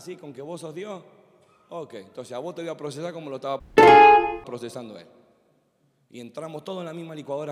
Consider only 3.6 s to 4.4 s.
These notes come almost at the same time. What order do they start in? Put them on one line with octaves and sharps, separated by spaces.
A4 F4 G#4